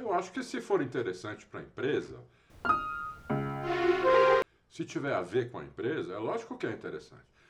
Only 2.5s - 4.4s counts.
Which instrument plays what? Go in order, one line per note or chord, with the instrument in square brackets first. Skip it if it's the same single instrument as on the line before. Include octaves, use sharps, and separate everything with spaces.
[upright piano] D#6 F6
C#2
[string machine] F4 F#4
[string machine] G4 G#4 A#4 [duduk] C5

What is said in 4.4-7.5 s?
se tiver a ver com a empresa, é lógico que é interessante.